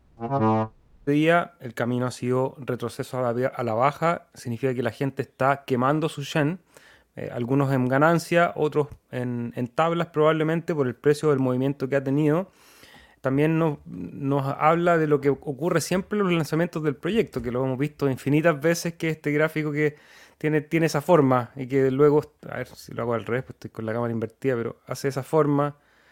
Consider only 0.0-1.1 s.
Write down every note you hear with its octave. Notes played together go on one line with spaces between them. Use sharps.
A#2
C#3
A2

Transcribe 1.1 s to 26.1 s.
día el camino ha sido retroceso a la, baja. Significa que la gente está quemando su Shen. eh, algunos en ganancia, otros en, tablas probablemente por el precio del movimiento que ha tenido. También nos, nos, habla de lo que ocurre siempre en los lanzamientos del proyecto, que lo hemos visto infinitas veces, que este gráfico que tiene, tiene esa forma y que luego, a ver si lo hago al revés, pues estoy con la cámara invertida, pero hace esa forma